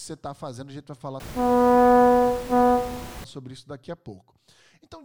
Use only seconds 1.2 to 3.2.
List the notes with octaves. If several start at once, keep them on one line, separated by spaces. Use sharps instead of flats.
B3
B3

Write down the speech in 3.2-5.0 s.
sobre isso daqui a pouco. Então,